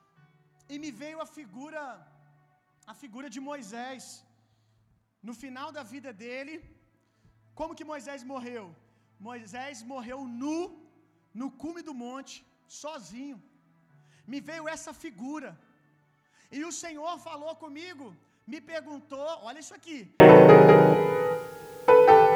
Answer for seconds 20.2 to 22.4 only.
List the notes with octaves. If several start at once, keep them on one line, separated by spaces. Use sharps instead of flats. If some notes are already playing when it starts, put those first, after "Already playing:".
Already playing: C3 D#3 F#3
A4 B4
G#4 A#4
G#4 A#4
A4 B4
G4 A4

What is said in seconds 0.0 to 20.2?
e me veio a figura, a figura de Moisés. No final da vida dele, como que Moisés morreu? Moisés morreu nu, no cume do monte, sozinho. Me veio essa figura. E o Senhor falou comigo, me perguntou: olha isso aqui,